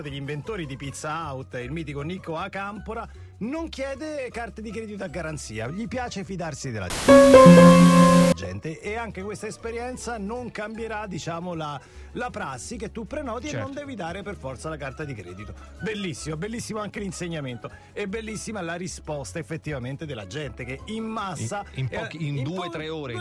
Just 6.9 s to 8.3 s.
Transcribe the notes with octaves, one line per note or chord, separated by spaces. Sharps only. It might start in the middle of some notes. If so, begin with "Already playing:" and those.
C4 C#5
C5
F3
C5